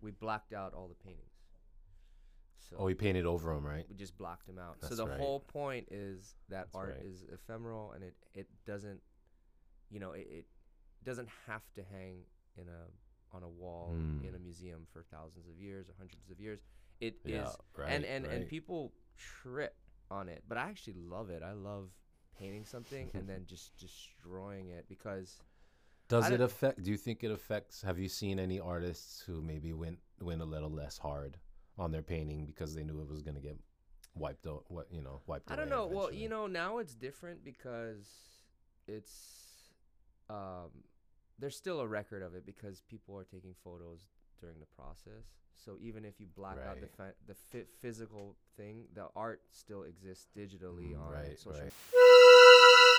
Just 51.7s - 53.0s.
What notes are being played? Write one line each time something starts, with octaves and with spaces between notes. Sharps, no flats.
B4 B5 E6 F6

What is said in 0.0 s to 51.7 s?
We blacked out all the paintings. So Oh, we painted over them, right? we just blocked them out. so the right. whole point is that That's art right. is ephemeral and it it doesn't, you know, it, it doesn't have to hang in a on a wall Mm. in a museum for thousands of years or hundreds of years. It is Yeah, right, and and and people trip on it, but I actually love it. I love painting something and then just destroying it because Does it affect? Do you think it affects? Have you seen any artists who maybe went went a little less hard on their painting because they knew it was gonna get wiped out? What you know, wiped. Out I don't know. Well, you know, now it's different because it's um there's still a record of it because people are taking photos during the process. So even if you black out the Right. fa- the fi- physical thing, the art still exists digitally Mm, on right, social right.